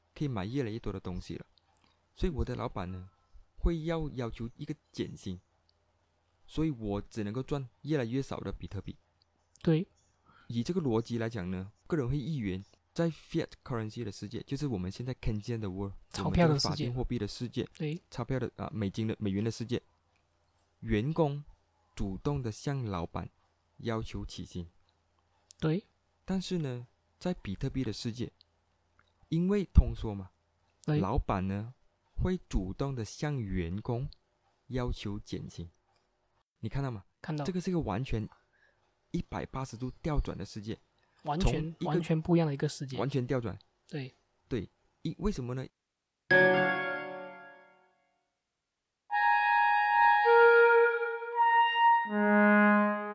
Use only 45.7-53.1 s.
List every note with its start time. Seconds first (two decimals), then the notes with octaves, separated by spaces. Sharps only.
46.31 F#3 D4 G#6
46.54 F5 C#6
49.12 G#5 A#5
50.25 A#4
51.35 A#5
52.08 G#3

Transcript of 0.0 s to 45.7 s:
可以买越来越多的东西了，所以我的老板呢，会要要求一个减薪，所以我只能够赚越来越少的比特币。对。以这个逻辑来讲呢，个人会议员在 fiat currency 的世界，就是我们现在 Keynesian 的 world，钞票的法世界。定货币的世界，对。钞票的啊美金的美元的世界，员工主动的向老板要求起薪，对但是呢，在比特币的世界，因为通缩嘛，对老板呢会主动的向员工要求减薪，你看到吗？看到这个是一个完全一百八十度调转的世界。完全完全不一样的一个世界，完全调转。对对因为什么呢？